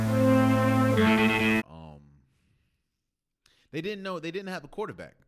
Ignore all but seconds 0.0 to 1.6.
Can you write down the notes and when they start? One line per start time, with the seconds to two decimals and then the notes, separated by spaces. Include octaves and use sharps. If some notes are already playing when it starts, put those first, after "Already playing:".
Already playing: A2
0.09 C4
0.96 G2 A3
1.07 A2
1.18 A2
1.29 A2
1.40 A2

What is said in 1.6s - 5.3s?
um they didn't know they didn't have a quarterback.